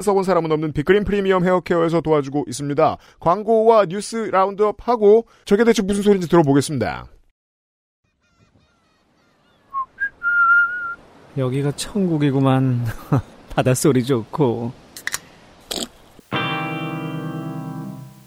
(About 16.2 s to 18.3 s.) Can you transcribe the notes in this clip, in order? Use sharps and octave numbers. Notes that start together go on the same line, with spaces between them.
C2 D#3 E3 G4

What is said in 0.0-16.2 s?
써본 사람은 없는 빅그린 프리미엄 헤어케어에서 도와주고 있습니다. 광고와 뉴스 roundup 하고 저게 대체 무슨 소리인지 들어보겠습니다. 여기가 천국이구만. 바닷소리 좋고.